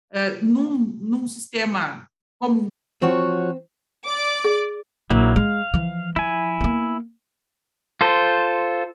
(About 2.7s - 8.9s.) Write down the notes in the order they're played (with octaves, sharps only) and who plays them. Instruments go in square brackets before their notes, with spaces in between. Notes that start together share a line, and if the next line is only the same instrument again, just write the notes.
[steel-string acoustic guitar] F3 F#4 C#5 [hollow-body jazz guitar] C4
[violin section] D5 D6
[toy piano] G#4
[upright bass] A#1 A#2 [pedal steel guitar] F#3 A#3 E4
[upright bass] G#3 [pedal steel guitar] F5
[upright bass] E3 F3
[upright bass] F3 [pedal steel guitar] E4 G#5
[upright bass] A#3 B3
[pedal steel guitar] F4 A4 C5